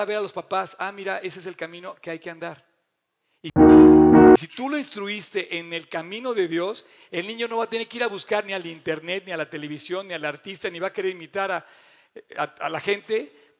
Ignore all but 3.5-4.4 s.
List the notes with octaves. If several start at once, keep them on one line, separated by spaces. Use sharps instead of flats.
D#2 D#3 A#3 D#4 F#4
D#3 A#3 D#4 F#4